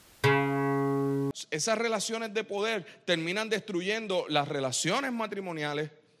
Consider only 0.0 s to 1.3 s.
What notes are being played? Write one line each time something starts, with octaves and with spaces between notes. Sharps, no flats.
C#3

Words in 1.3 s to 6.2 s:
esas relaciones de poder terminan destruyendo las relaciones matrimoniales,